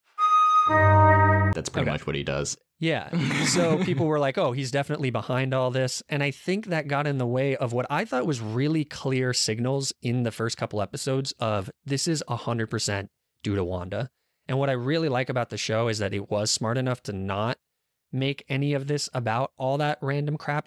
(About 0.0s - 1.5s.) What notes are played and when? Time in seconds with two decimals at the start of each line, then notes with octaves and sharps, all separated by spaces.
0.18 D#6
0.68 G2 D#4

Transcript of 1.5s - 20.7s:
That's pretty Okay. much what he does. Yeah. So people were like, oh, he's definitely behind all this. And I think that got in the way of what I thought was really clear signals in the first couple episodes of this is 100% due to Wanda. And what I really like about the show is that it was smart enough to not make any of this about all that random crap.